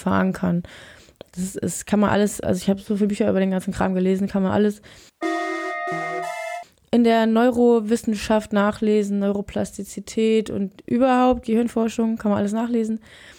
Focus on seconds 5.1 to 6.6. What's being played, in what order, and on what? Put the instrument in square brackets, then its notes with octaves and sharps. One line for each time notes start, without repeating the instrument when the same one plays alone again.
[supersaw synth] E4 F#4 [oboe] D#5 [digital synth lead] F5
[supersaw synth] E3 F#4
E5 A5 B5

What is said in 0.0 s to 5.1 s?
verankern. Das ist, kann man alles, also ich habe so viele Bücher über den ganzen Kram gelesen, kann man alles